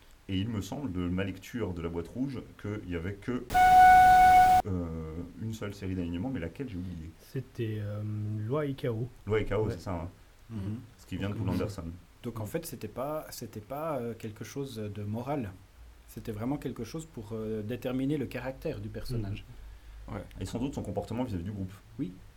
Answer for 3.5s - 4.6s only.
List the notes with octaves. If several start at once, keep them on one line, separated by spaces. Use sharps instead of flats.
F#5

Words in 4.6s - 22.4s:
euh, une seule série d'alignements, mais laquelle j'ai oublié. C'était euh, Loi et Chaos. Loi et Chaos, Ouais. c'est ça. hein. Mhm. Ce qui vient de Poul Anderson. Donc en fait, c'était pas, c'était pas euh, quelque chose de moral. C'était vraiment quelque chose pour euh, déterminer le caractère du personnage. Et sans doute son comportement vis-à-vis du groupe. Oui.